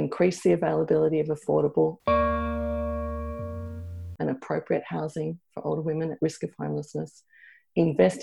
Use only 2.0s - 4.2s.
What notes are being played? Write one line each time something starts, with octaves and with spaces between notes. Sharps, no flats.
D2 A#3 D5 C#6
F2